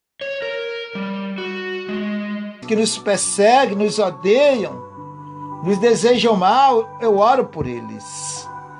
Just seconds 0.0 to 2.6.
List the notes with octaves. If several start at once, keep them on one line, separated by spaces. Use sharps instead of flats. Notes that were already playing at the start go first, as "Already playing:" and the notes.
C#5
A#4
G3
F#4
G#3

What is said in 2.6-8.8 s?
que nos perseguem, nos odeiam, nos desejam mal. Eu oro por eles.